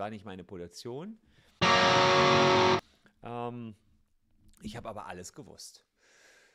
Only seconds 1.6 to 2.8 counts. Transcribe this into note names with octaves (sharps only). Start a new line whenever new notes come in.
F#3 A#3